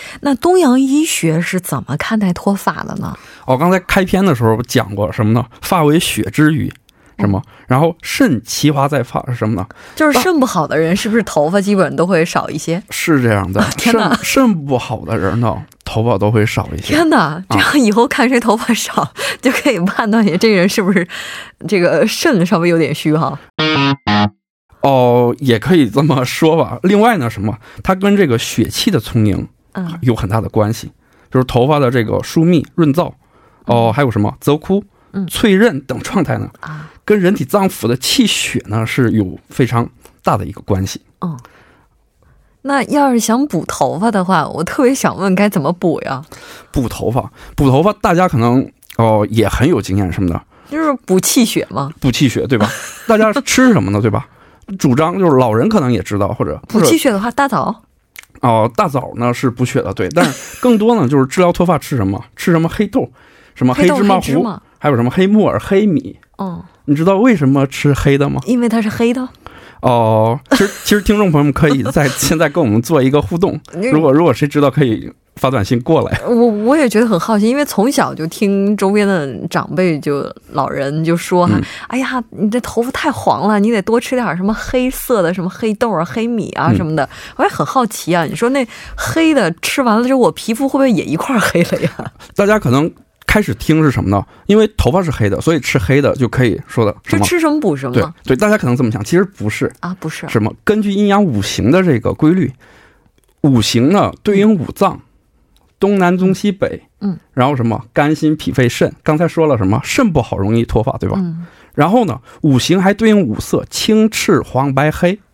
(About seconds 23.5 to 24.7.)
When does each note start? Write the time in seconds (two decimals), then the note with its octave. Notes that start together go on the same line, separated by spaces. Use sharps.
23.59 D#3
23.76 C#3
24.07 G#2